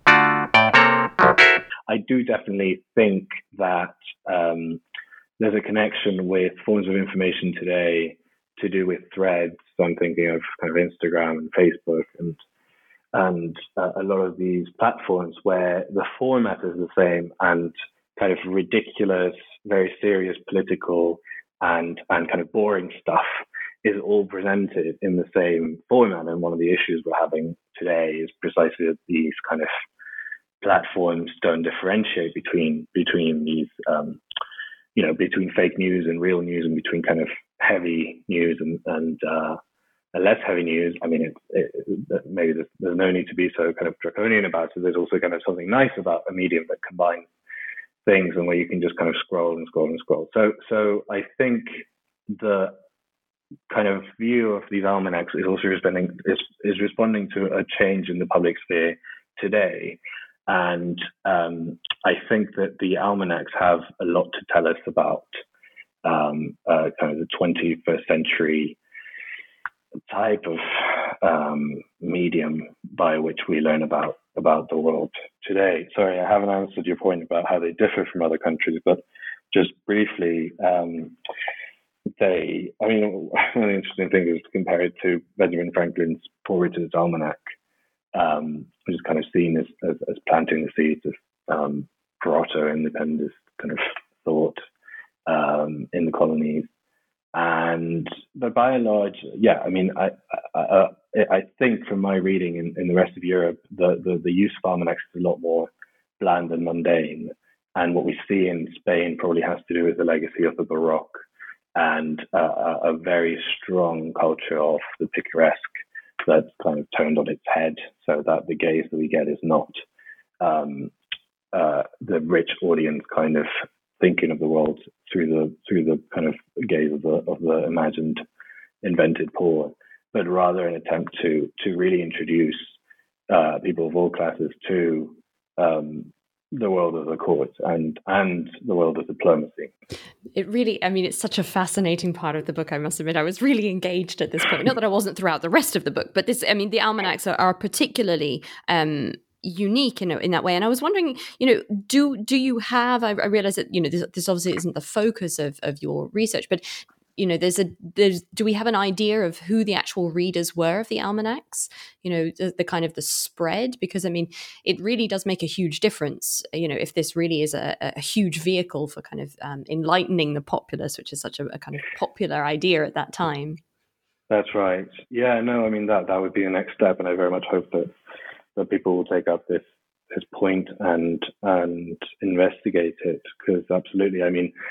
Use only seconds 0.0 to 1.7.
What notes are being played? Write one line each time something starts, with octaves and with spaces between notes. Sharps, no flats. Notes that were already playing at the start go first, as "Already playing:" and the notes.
D3 A3 F4 F#4 D5
A2 D5 G5
C3 A#3 C4 A4 C#5 A#5
C2 F3 F#3
E4 F#4 A4 A#4 C5 E5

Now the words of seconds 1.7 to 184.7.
I do definitely think that um, there's a connection with forms of information today to do with threads. So I'm thinking of kind of Instagram and Facebook and and uh, a lot of these platforms where the format is the same and kind of ridiculous, very serious political and and kind of boring stuff is all presented in the same format. And one of the issues we're having today is precisely that these kind of platforms don't differentiate between between these um, you know between fake news and real news and between kind of heavy news and and, uh, less heavy news. I mean, it, it, maybe there's, there's, no need to be so kind of draconian about it. There's also kind of something nice about a medium that combines things and where you can just kind of scroll and scroll and scroll. So so I think the kind of view of these almanacs is also responding is, is responding to a change in the public sphere today. And um, I think that the almanacs have a lot to tell us about um, uh, kind of the 21st century type of um, medium by which we learn about about the world today. Sorry, I haven't answered your point about how they differ from other countries, but just briefly, um, they, I mean, one of the interesting things is to compare it to Benjamin Franklin's Poor Richard's Almanac, um, which is kind of seen as, as, as planting the seeds of um, proto-independence kind of thought um, in the colonies. And but by and large, yeah, I mean, I I, I think from my reading in, in the rest of Europe, the, the, the use of almanacs is a lot more bland and mundane. And what we see in Spain probably has to do with the legacy of the Baroque and uh, a very strong culture of the picaresque that's kind of turned on its head so that the gaze that we get is not um, uh, the rich audience kind of thinking of the world through the through the kind of gaze of the of the imagined invented poor, but rather an attempt to to really introduce uh, people of all classes to um, the world of the court and and the world of diplomacy. It really, I mean, it's such a fascinating part of the book. I must admit, I was really engaged at this point. Not that I wasn't throughout the rest of the book, but this, I mean, the almanacs are, are particularly. Um, unique in in that way. And i was wondering you know do do you have i, I realize that you know this, this obviously isn't the focus of of your research but you know there's a there's do we have an idea of who the actual readers were of the almanacs? You know the, the, kind of the spread? Because i mean it really does make a huge difference you know if this really is a, a huge vehicle for kind of um, enlightening the populace which is such a, a, kind of popular idea at that time. That's right. Yeah no i mean that that would be the next step and i very much hope that that people will take up this his point and and investigate it because absolutely i mean